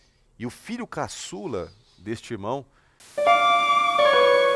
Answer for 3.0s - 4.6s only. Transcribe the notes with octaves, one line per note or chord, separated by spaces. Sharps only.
D5
F5 D6
D5 C#6
C#5
B4
C#5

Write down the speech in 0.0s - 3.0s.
E o filho caçula deste irmão